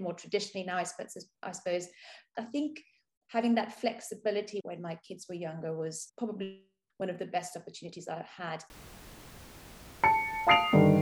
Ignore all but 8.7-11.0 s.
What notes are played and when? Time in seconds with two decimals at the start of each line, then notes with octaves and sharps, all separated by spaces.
10.04 A5 C#7
10.47 F5 A5 D#6 C7 D7 F7
10.73 G2 D3 D#3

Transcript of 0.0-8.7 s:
more traditionally now, I suppose, I suppose. I think having that flexibility when my kids were younger was probably one of the best opportunities I had